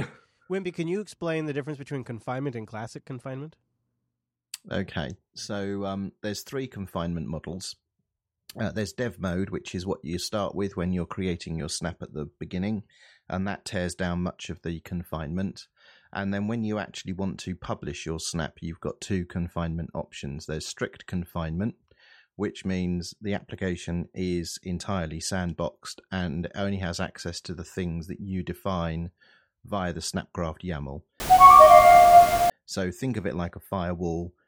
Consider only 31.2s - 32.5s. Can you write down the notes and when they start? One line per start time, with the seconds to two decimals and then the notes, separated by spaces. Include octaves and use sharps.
31.30 F#5
31.40 C#6
31.50 D6
31.59 D#5
31.69 F5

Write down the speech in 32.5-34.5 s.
So think of it like a firewall.